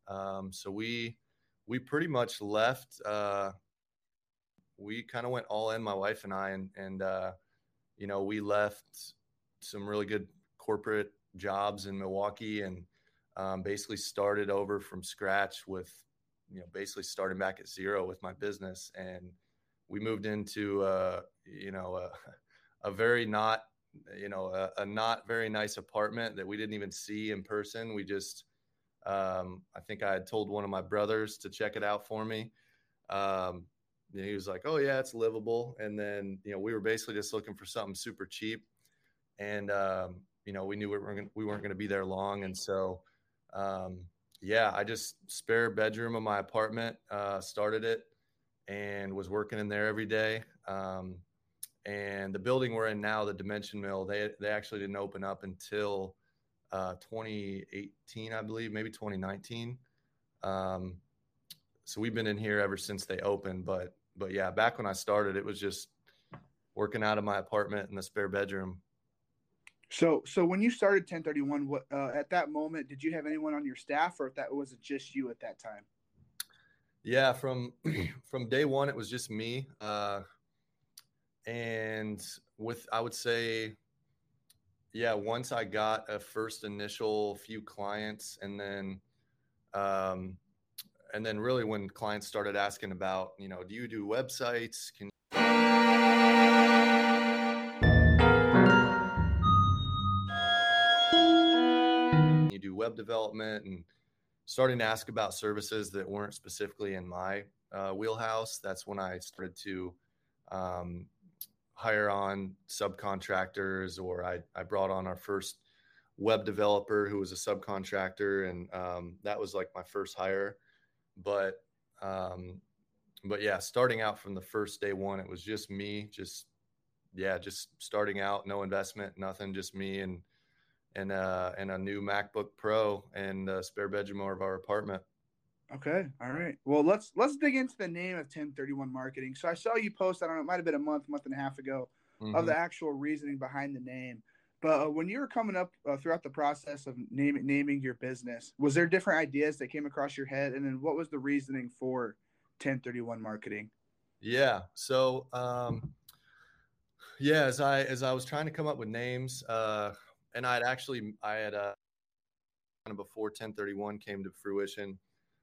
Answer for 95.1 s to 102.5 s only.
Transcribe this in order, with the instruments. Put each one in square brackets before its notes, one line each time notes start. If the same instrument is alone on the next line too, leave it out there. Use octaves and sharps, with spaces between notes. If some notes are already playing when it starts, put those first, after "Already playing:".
[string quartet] A#3 D4 B4 G5
[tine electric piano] A1 D#2 A6
B3 G#4 A#4 B4 F5
B2 F#3 G3
A#5 F6
[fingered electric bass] C#2 F#2 E3
[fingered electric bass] F1 G2 [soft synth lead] D#6
[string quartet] F5 G#6
[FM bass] E4
[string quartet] B3
[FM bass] D#3